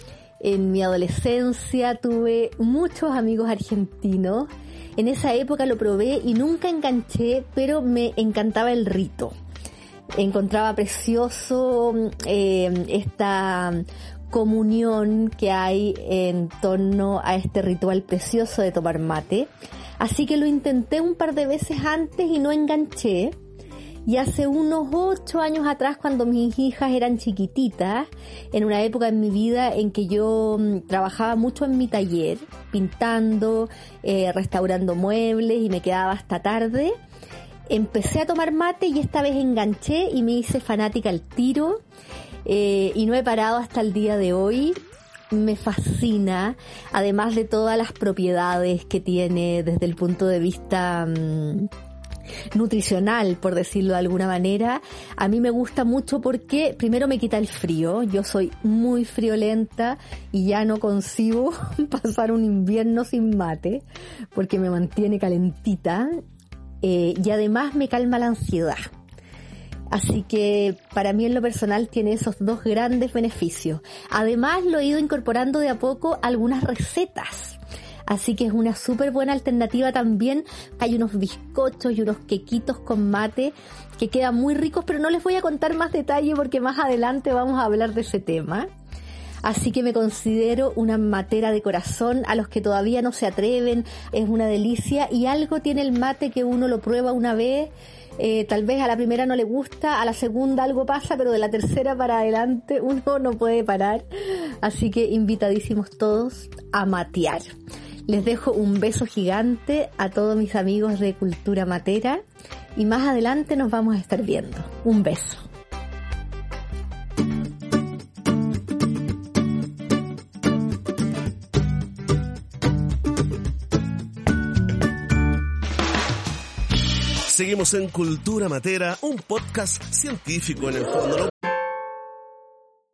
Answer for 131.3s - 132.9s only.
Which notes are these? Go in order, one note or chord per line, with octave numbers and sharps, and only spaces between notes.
A4 C5 C#5 G5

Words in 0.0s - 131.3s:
En mi adolescencia tuve muchos amigos argentinos. En esa época lo probé y nunca enganché, pero me encantaba el rito encontraba precioso eh, esta comunión que hay en torno a este ritual precioso de tomar mate. Así que lo intenté un par de veces antes y no enganché. Y hace unos ocho años atrás, cuando mis hijas eran chiquititas, en una época en mi vida en que yo mm, trabajaba mucho en mi taller, pintando, eh, restaurando muebles y me quedaba hasta tarde, empecé a tomar mate y esta vez enganché y me hice fanática al tiro eh, y no he parado hasta el día de hoy. Me fascina, además de todas las propiedades que tiene desde el punto de vista mm, nutricional, por decirlo de alguna manera. A mí me gusta mucho porque primero me quita el frío. Yo soy muy friolenta y ya no consigo pasar un invierno sin mate porque me mantiene calentita eh, y además me calma la ansiedad. Así que para mí en lo personal tiene esos dos grandes beneficios. Además lo he ido incorporando de a poco algunas recetas. Así que es una súper buena alternativa también. Hay unos bizcochos y unos quequitos con mate que quedan muy ricos, pero no les voy a contar más detalle porque más adelante vamos a hablar de ese tema. Así que me considero una matera de corazón. A los que todavía no se atreven, es una delicia. Y algo tiene el mate que uno lo prueba una vez eh, tal vez a la primera no le gusta, a la segunda algo pasa, pero de la tercera para adelante uno no puede parar. Así que invitadísimos todos a matear. Les dejo un beso gigante a todos mis amigos de Cultura Matera y más adelante nos vamos a estar viendo. Un beso. Seguimos en Cultura Matera, un podcast científico en el fondo, ¿no?